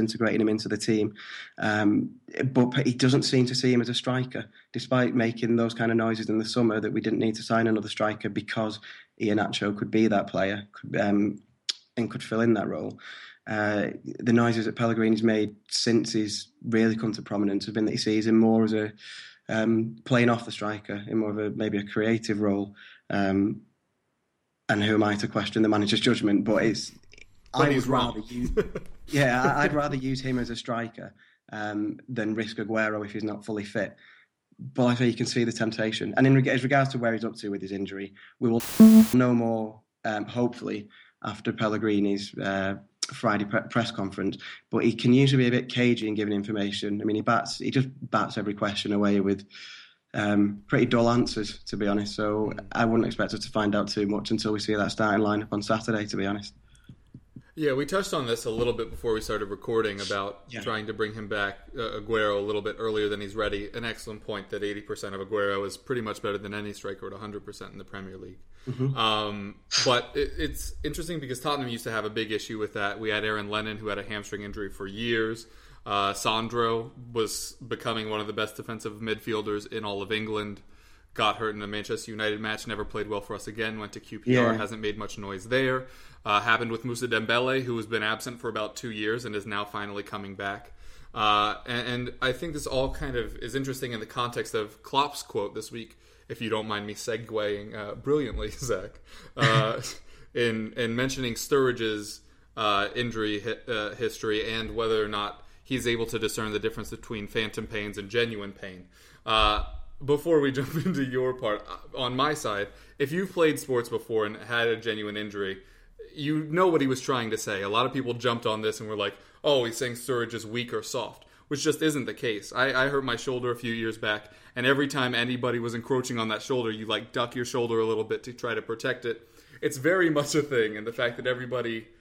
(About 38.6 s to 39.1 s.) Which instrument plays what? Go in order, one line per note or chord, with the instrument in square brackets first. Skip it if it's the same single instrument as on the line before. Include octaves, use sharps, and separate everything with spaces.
[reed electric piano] A3